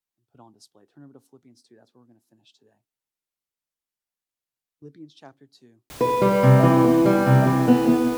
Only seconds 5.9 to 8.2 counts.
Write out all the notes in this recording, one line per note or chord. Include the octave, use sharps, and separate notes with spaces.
B4
G3
C3
E3
B3
G3
C3
E3
B3
B3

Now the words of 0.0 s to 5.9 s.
and put on display. Turn over to Philippians 2. That's where we're going to finish today. Philippians chapter 2,